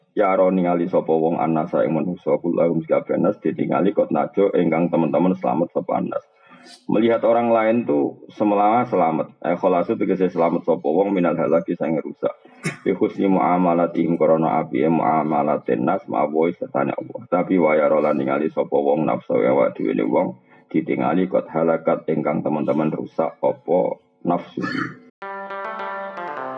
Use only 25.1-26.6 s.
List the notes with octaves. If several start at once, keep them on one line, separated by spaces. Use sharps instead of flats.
G3
G3
A3
G3
F3
D3
C3